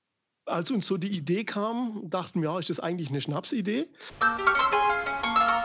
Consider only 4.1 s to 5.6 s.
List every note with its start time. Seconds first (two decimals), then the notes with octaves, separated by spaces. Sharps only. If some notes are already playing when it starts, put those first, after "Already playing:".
4.21 A#3 E6 G6
4.38 G4
4.47 C#6 F6
4.55 C#4 C6 E6
4.72 G#4 G#5 C6
4.89 F4
5.06 C#4
5.23 A#3 C#6
5.36 F4 E6
5.48 A#5 C#6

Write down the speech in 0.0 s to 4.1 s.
als uns so die Idee kam, dachten wir, ja, ist das eigentlich eine Schnapsidee?